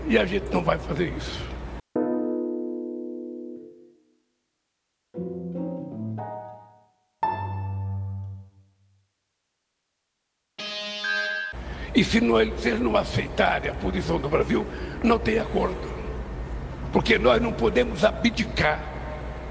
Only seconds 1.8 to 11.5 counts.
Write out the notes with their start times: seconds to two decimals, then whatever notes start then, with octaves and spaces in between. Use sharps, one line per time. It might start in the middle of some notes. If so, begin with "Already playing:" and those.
1.96 B3 D#4 F4 A4 B4
5.14 F2 F3 F4 F#4 B4
5.55 C4 C#4 D#4
5.80 D3
5.92 A2
6.18 D#5 F#5 G#5 A#5
7.23 G2 A5
10.60 G#4 D#5
11.04 G6 G#6